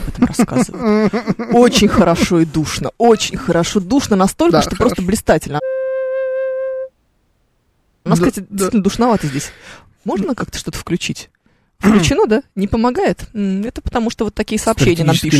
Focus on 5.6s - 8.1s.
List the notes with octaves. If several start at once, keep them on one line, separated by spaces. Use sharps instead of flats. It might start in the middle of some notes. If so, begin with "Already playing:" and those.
C5